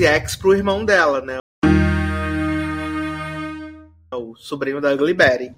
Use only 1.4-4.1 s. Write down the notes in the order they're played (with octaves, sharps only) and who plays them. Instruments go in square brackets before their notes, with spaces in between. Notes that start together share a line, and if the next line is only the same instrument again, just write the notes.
[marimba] E2 G3 F4 [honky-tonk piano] D#3 [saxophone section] D#4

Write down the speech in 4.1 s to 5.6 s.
O sobrinho da Ugly Betty.